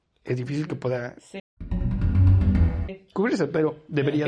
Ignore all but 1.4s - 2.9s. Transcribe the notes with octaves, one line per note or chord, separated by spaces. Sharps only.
A3
F#3
B2
G2
E2
F#2
G2
E2
E2